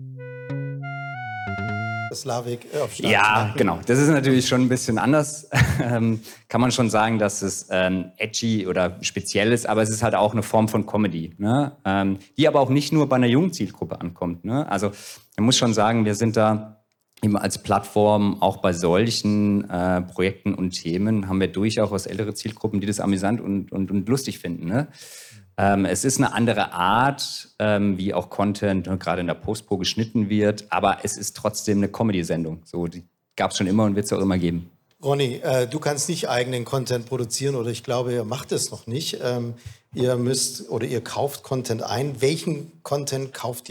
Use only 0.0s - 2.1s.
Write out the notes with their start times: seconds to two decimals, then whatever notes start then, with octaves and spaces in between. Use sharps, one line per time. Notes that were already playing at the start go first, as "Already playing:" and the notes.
Already playing: C3
0.17 B4
0.50 C#3
0.83 F5
1.15 B2 F#5
1.26 A2
1.37 G#2
1.47 G2 F5
1.58 G2
1.64 A2
1.68 G#2
1.80 A2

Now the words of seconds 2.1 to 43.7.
Slavik äh, auf Ja, genau. Das ist natürlich schon ein bisschen anders. Ähm, kann man schon sagen, dass es ähm, edgy oder speziell ist, aber es ist halt auch eine Form von Comedy, ne? ähm, die aber auch nicht nur bei einer jungen Zielgruppe ankommt. Ne? Also man muss schon sagen, wir sind da eben als Plattform auch bei solchen äh, Projekten und Themen haben wir durchaus ältere Zielgruppen, die das amüsant und, und, und lustig finden. Ne? Ähm, es ist eine andere Art, ähm, wie auch Content gerade in der Postpro geschnitten wird, aber es ist trotzdem eine Comedy-Sendung. So, die gab es schon immer und wird es auch immer geben. Ronny, äh, du kannst nicht eigenen Content produzieren oder ich glaube, ihr macht es noch nicht. Ähm, ihr müsst oder ihr kauft Content ein. Welchen Content kauft